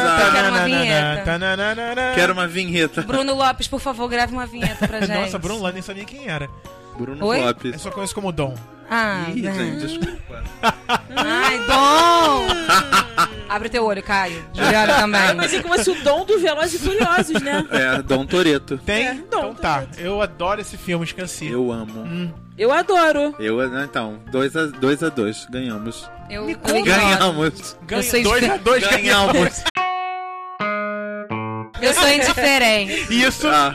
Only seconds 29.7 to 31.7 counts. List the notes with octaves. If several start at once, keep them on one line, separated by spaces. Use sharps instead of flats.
F#4
G#3
A2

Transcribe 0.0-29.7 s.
Eu quero uma vinheta. Quero uma vinheta. Bruno Lopes, por favor, grave uma vinheta pra gente. Nossa, Bruno Lano nem sabia quem era. Bruno Oi? Eu Lopes. só conheço como Dom. Ah, Ih, né. gente, desculpa. Ai, Dom! Abre teu olho, Caio. Juliana também. pensei que fosse o dom do Velozes e Furiosos, né? É, Dom Toreto. Tem? É, então Dom, tá. Eu adoro esse filme, esqueci. Eu amo. Eu adoro. Eu, então, 2 a 2 a 2 ganhamos. Eu, Me eu. Ganhamos. Ganha Eu sou dois a dois Ganhamos.